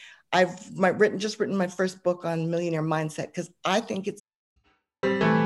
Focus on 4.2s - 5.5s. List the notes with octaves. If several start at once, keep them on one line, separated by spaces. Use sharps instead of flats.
G3 C4
E3 A3